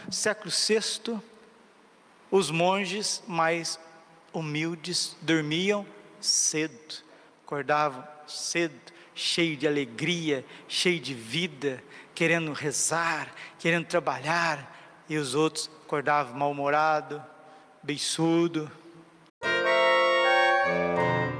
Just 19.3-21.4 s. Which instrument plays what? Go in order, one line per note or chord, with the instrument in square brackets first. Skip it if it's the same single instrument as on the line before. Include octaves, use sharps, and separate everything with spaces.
[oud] F3 A3 D4 [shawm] A#4 [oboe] C5
[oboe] A#4 [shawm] E5 [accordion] A#5 C#6
[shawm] C#5 [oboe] G5
[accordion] F2 [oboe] D5
[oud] B2 D3 [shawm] C5 [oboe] A#5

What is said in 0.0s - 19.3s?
Século sexto, os monges mais humildes dormiam cedo, acordavam cedo, cheio de alegria, cheio de vida, querendo rezar, querendo trabalhar, e os outros acordavam mal-humorado, beiçudo,